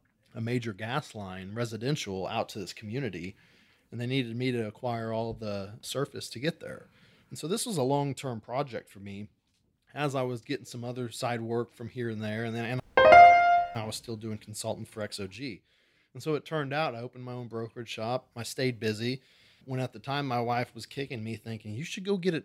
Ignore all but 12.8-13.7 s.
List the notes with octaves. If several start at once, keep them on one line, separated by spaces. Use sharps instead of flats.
C5
D#5
F5